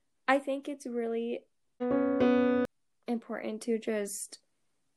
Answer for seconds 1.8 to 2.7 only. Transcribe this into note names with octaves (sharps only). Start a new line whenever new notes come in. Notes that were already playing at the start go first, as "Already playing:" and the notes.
Already playing: B3
C#4
B3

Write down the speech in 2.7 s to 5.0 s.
important to just